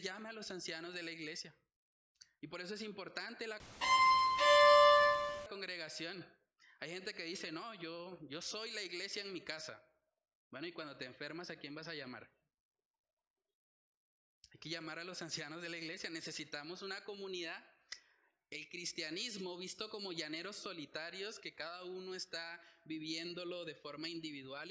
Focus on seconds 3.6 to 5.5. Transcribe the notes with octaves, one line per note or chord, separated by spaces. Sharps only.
C6
D5 C6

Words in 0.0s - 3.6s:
llame a los ancianos de la iglesia. Y por eso es importante la